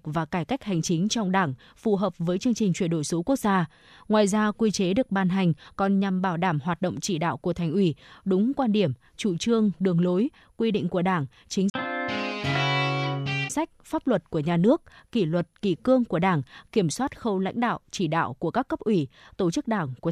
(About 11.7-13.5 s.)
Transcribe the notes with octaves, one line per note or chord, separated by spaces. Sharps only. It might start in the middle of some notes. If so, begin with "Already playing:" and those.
C4 D4 F4
G#3
C#3 E4 D#5
C#4 E4 F#4 B4
G4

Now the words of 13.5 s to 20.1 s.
sách, pháp luật của nhà nước, kỷ luật, kỷ cương của Đảng, kiểm soát khâu lãnh đạo, chỉ đạo của các cấp ủy, tổ chức Đảng của